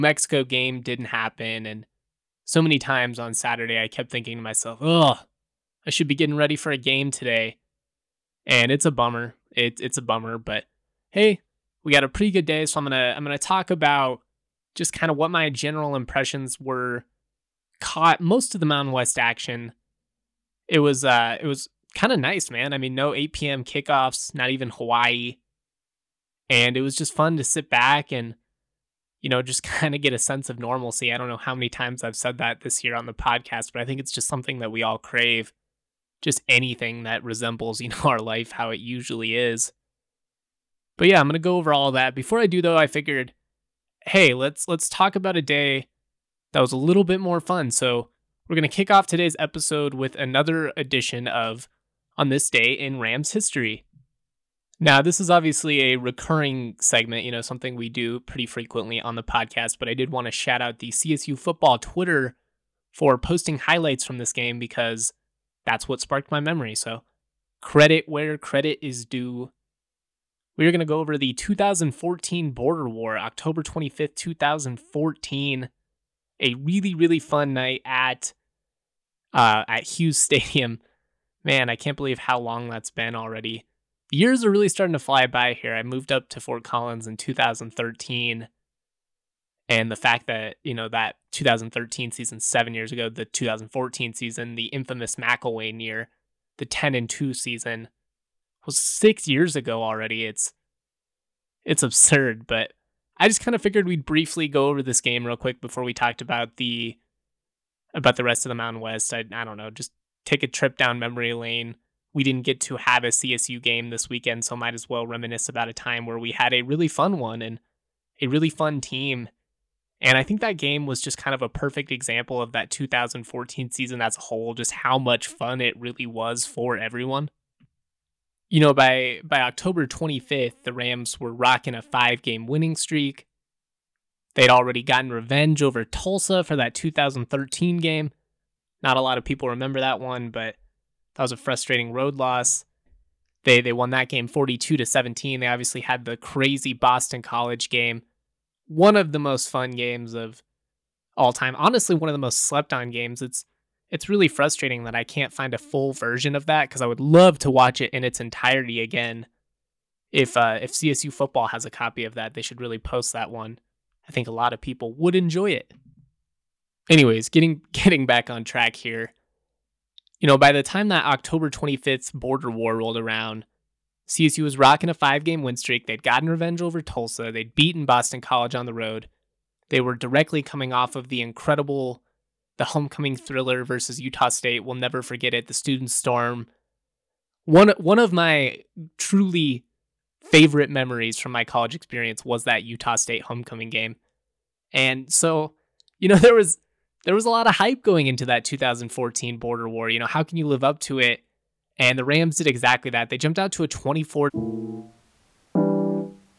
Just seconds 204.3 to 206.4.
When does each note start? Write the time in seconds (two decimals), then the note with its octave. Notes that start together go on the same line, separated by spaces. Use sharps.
204.34 A#2 A3 E4
205.55 E3 G3 D4